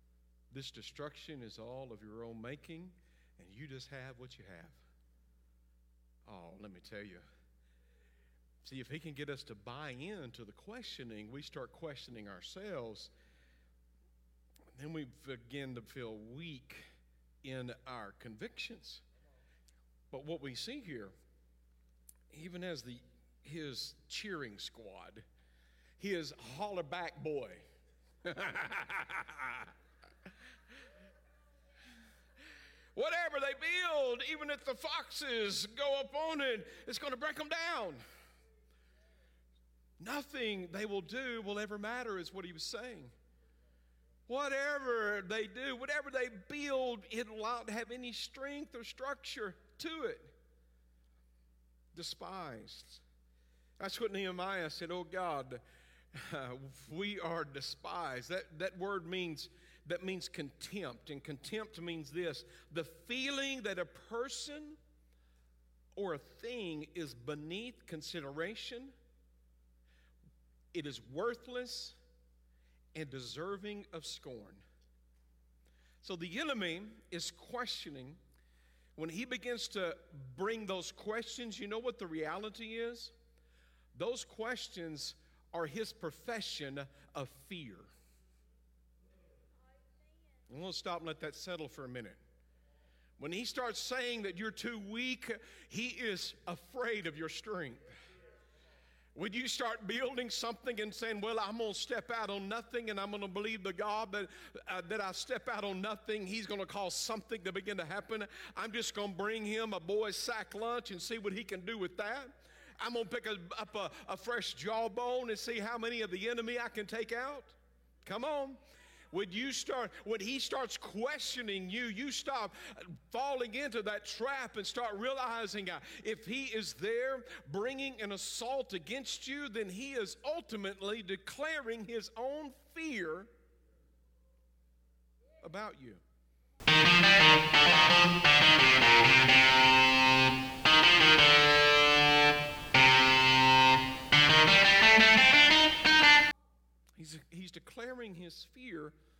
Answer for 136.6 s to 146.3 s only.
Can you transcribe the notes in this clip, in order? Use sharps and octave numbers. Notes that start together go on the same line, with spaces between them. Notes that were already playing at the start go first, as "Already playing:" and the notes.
D#3
F3
G3
D#3
D3
F3
D#3
F3
D3
D#3
C3
A#2
C3
C3
D#3
F3
D#3
D3
C3
D3
D#3
G3
G3
A3
A3
C4
D4
D#4
D#4
D4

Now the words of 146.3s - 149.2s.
He's he's declaring his fear